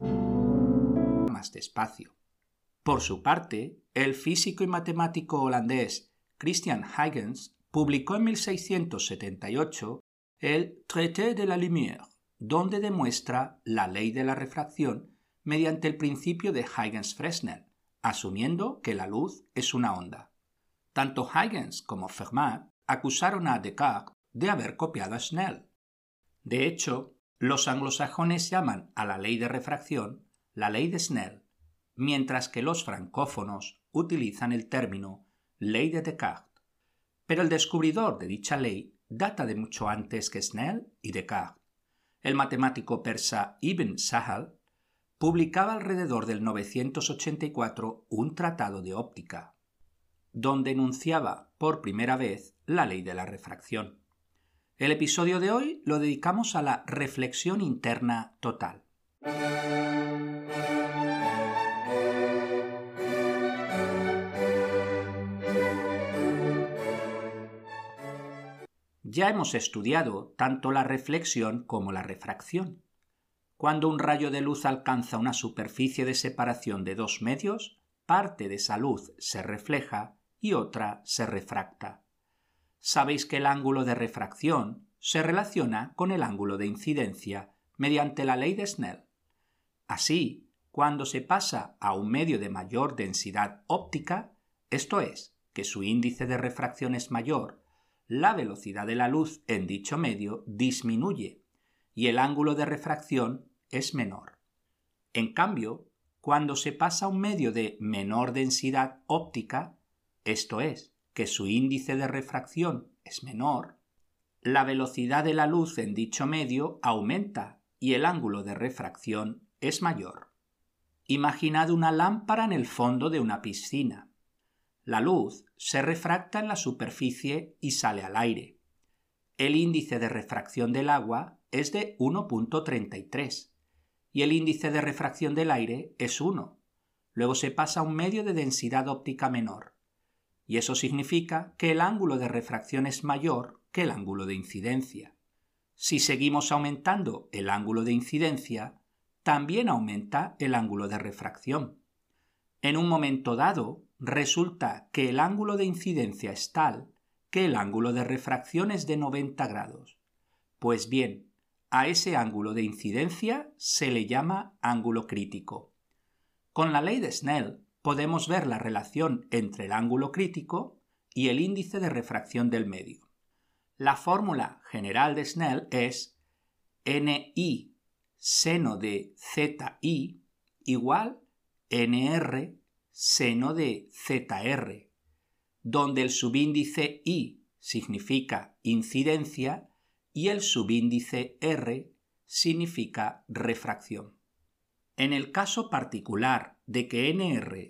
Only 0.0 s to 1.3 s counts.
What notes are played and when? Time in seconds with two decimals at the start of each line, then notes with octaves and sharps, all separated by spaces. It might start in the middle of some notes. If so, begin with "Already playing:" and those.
Already playing: C#2 B2 G3 A3
0.34 B3
0.50 C#4
0.55 C4
0.76 C#4
0.96 E4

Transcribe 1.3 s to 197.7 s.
más despacio. Por su parte, el físico y matemático holandés Christian Huygens publicó en 1678 el Traité de la Lumière, donde demuestra la ley de la refracción mediante el principio de Huygens-Fresnel, asumiendo que la luz es una onda. Tanto Huygens como Fermat acusaron a Descartes de haber copiado a Snell. De hecho, los anglosajones llaman a la ley de refracción la ley de Snell mientras que los francófonos utilizan el término ley de Descartes. Pero el descubridor de dicha ley data de mucho antes que Snell y Descartes. El matemático persa Ibn Sahal publicaba alrededor del 984 un tratado de óptica, donde enunciaba por primera vez la ley de la refracción. El episodio de hoy lo dedicamos a la reflexión interna total. Ya hemos estudiado tanto la reflexión como la refracción. Cuando un rayo de luz alcanza una superficie de separación de dos medios, parte de esa luz se refleja y otra se refracta. Sabéis que el ángulo de refracción se relaciona con el ángulo de incidencia mediante la ley de Snell. Así, cuando se pasa a un medio de mayor densidad óptica, esto es, que su índice de refracción es mayor la velocidad de la luz en dicho medio disminuye y el ángulo de refracción es menor. En cambio, cuando se pasa a un medio de menor densidad óptica, esto es, que su índice de refracción es menor, la velocidad de la luz en dicho medio aumenta y el ángulo de refracción es mayor. Imaginad una lámpara en el fondo de una piscina. La luz se refracta en la superficie y sale al aire. El índice de refracción del agua es de 1.33 y el índice de refracción del aire es 1. Luego se pasa a un medio de densidad óptica menor. Y eso significa que el ángulo de refracción es mayor que el ángulo de incidencia. Si seguimos aumentando el ángulo de incidencia, también aumenta el ángulo de refracción. En un momento dado, resulta que el ángulo de incidencia es tal que el ángulo de refracción es de 90 grados. Pues bien, a ese ángulo de incidencia se le llama ángulo crítico. Con la ley de Snell podemos ver la relación entre el ángulo crítico y el índice de refracción del medio. La fórmula general de Snell es NI seno de ZI igual NR seno de ZR, donde el subíndice I significa incidencia y el subíndice R significa refracción. En el caso particular de que nr